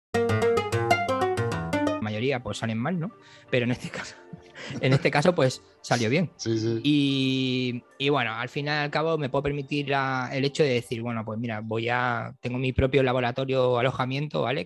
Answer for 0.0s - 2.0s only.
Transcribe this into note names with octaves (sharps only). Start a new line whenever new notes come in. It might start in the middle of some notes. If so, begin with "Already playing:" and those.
A#3
A2
A#3
G#4
A#2
F5
C4
F#4
A#2
E2
D4
D#5